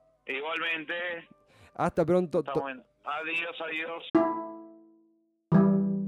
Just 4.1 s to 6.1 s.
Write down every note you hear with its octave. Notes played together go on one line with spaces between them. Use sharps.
E4
E3 G3